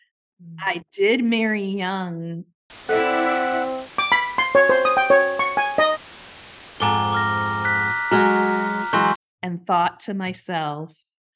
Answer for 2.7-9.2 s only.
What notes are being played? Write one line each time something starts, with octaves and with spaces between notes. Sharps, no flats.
C4 E4 A4 D5 E5 F#5
D6
B5
C6
C#5
C5
D#6
G5
C#5
C#6
G#5
D#5
F2 G#2 A#5 D6 G7
D6 F6 A#6
F#6 B6
F#3 G#3 F#4 A#5 F6
E3 F#3 G#3 C6 C#6 G6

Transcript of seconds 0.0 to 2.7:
mm. I did marry young